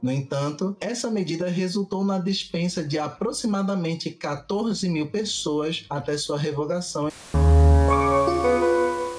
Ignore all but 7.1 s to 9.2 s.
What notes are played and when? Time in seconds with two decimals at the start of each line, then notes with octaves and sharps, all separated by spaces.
7.34 D#2 C#3
7.88 C#5 C#6 D6
8.27 F4
8.44 B3
8.62 B4